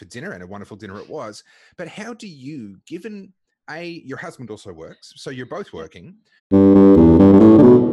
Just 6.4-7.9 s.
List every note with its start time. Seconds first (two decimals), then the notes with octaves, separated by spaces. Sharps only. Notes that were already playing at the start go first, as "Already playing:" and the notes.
6.52 G2
6.75 G2
6.97 E2
7.19 G2
7.33 G2
7.40 A2
7.58 D3
7.62 B2